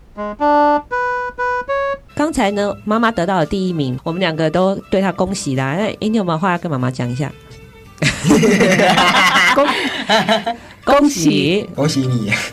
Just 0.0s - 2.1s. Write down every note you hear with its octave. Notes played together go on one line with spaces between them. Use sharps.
G#3
D4
B4
B4
C#5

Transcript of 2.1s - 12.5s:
刚才呢，妈妈得到了第一名，我们两个都对她恭喜啦。哎，你有没有话要跟妈妈讲一下？恭恭喜恭喜你！